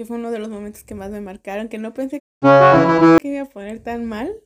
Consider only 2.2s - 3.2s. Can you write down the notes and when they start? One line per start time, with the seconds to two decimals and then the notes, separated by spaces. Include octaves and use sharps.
2.43 C#3 C#4
2.60 F#4
2.72 E3 E4
2.87 E3 E4
3.01 E3 E4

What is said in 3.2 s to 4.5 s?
que iba a poner tan mal,